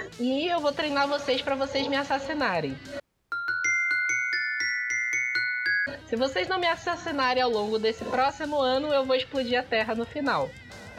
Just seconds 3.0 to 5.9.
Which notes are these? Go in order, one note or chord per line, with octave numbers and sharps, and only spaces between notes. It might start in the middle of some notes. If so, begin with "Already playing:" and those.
F6
F#6
C7
F#6
C#7
A6
B6
C7
C#7
F#6
G#6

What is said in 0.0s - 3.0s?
e eu vou treinar vocês pra vocês me assassinarem.